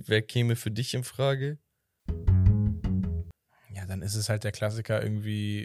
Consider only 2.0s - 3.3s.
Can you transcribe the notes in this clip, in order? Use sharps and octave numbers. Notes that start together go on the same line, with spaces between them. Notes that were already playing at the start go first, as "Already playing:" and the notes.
E2
F#2
G#2
E2
F#2
E2